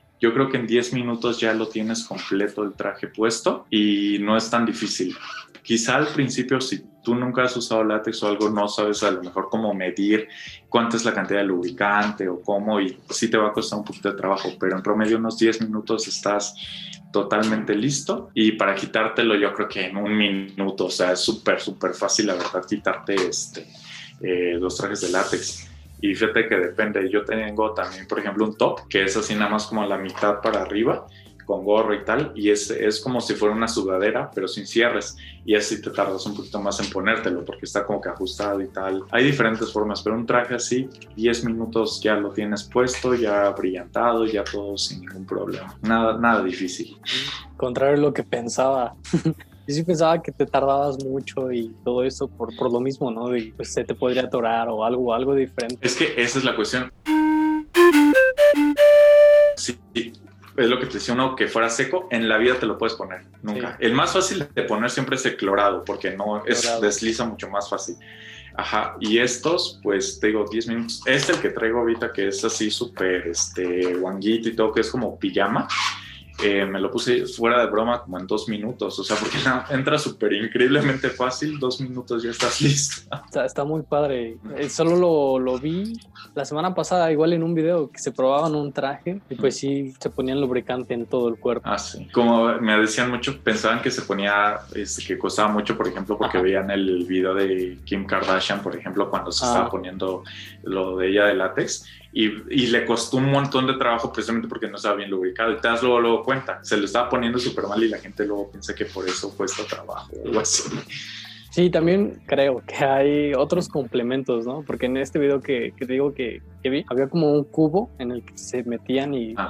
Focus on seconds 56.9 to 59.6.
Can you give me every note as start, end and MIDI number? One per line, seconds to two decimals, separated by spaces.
57.06 57.57 63
57.75 57.91 65
57.92 58.13 62
58.14 58.29 72
58.37 58.53 74
58.55 58.71 62
58.77 59.48 74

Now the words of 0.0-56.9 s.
Yo creo que en 10 minutos ya lo tienes completo el traje puesto y no es tan difícil. Quizá al principio, si tú nunca has usado látex o algo, no sabes a lo mejor cómo medir cuánta es la cantidad de lubricante o cómo, y sí te va a costar un poquito de trabajo, pero en promedio unos 10 minutos estás totalmente listo y para quitártelo yo creo que en un minuto, o sea, es súper, súper fácil la verdad quitarte este, eh, los trajes de látex. Y fíjate que depende, yo tengo también, por ejemplo, un top que es así nada más como la mitad para arriba con gorro y tal, y es, es como si fuera una sudadera, pero sin cierres, y así te tardas un poquito más en ponértelo, porque está como que ajustado y tal. Hay diferentes formas, pero un traje así, 10 minutos ya lo tienes puesto, ya brillantado, ya todo sin ningún problema. Nada, nada difícil. Contrario a lo que pensaba. Yo sí pensaba que te tardabas mucho y todo eso por, por lo mismo, ¿no? Y pues se te podría atorar o algo, algo diferente. Es que esa es la cuestión.